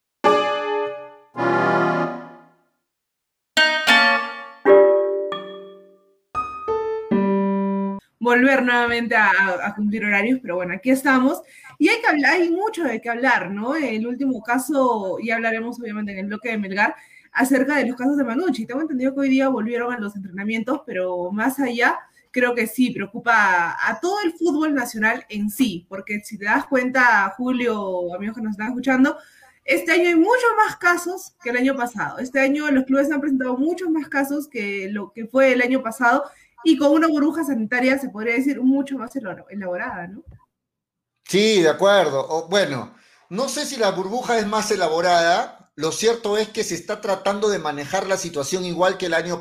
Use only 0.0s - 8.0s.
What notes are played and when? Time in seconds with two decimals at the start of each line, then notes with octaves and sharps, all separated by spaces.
0.24 D4 G#4 D5
1.36 B2 E3 G3 B3 C#4 F4
3.57 D#4
3.87 A#3 C#4 A5
4.65 D4 F4 G4 A4 A#4 D5
5.32 D6
6.35 D#6
6.68 A4
7.11 G3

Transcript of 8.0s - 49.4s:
volver nuevamente a, a, cumplir horarios, pero bueno, aquí estamos. Y hay, que hablar, hay mucho de qué hablar, ¿no? El último caso, y hablaremos obviamente en el bloque de Melgar, acerca de los casos de Manucci. Tengo entendido que hoy día volvieron a los entrenamientos, pero más allá, creo que sí, preocupa a todo el fútbol nacional en sí, porque si te das cuenta, Julio, amigos que nos están escuchando, este año hay muchos más casos que el año pasado. Este año los clubes han presentado muchos más casos que lo que fue el año pasado y con una burbuja sanitaria, se podría decir, mucho más elaborada, ¿no? Sí, de acuerdo. O, bueno, no sé si la burbuja es más elaborada. Lo cierto es que se está tratando de manejar la situación igual que el año